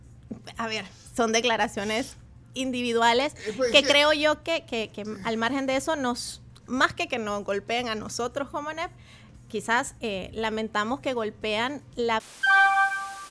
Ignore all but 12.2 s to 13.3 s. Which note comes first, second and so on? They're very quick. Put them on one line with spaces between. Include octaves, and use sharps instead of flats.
G6 G5 D6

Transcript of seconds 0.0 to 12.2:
a ver, son declaraciones individuales Eh, pues, que que- creo yo que, que- que al margen de eso nos más que que nos golpeen a nosotros como NEP quizás eh, lamentamos que golpean la